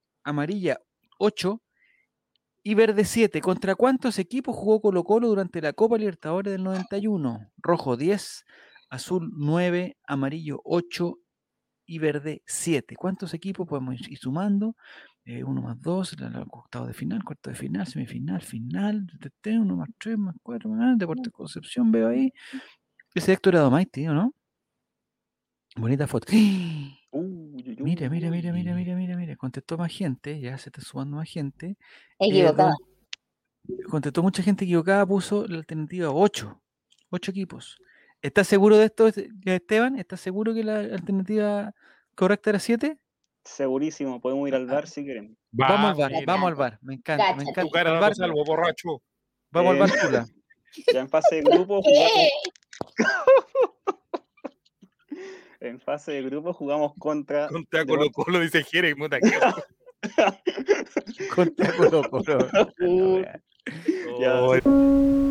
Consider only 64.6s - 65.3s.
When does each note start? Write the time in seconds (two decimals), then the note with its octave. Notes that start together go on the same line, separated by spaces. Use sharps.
64.66 C#4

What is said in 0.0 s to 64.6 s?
Amarilla, 8. Y verde, 7. ¿Contra cuántos equipos jugó Colo Colo durante la Copa Libertadores del 91? Rojo, 10. Azul, 9. Amarillo, 8 y verde 7. ¿Cuántos equipos podemos ir sumando? 1 más 2, octavo de final, cuarto de final, semifinal, final, 1 más 3 más 4, Deportes Concepción, veo ahí. Ese Héctor era Domaiti, ¿o no? Bonita foto. Mira, mira, mira, mira, mira, mira, mira. Contestó más gente, ya se está sumando más gente. Equivocada. Eh, contestó mucha gente equivocada, puso la alternativa 8. 8 equipos. ¿Estás seguro de esto, Esteban? ¿Estás seguro que la alternativa correcta era 7? Segurísimo, podemos ir al bar si quieren. Vamos al bar, mira, vamos al bar. Me encanta, me encanta. Tu cara Al de bar, salvo, borracho. vamos al Eh, bar, Tula. Ya en fase de grupo en fase de grupo jugamos contra Contra Colo Colo, dice Jere. puta, que- Contra Colo Colo. Uh, Ya, Oh, sí.